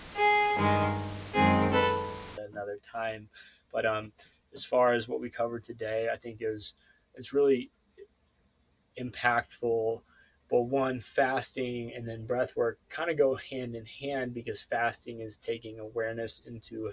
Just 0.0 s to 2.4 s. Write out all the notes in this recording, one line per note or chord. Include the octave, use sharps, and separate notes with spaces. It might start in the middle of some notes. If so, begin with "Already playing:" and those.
G#4
G2 D#3 G#3
F#2 D#3 G#3 C4 G#4
A4 B4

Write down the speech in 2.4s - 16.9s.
at another time. But um, as far as what we covered today, I think is it's really impactful well one fasting and then breath work kind of go hand in hand because fasting is taking awareness into